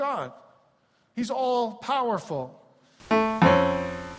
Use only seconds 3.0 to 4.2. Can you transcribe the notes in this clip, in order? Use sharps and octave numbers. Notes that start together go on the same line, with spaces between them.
A3
F2 C4 C#4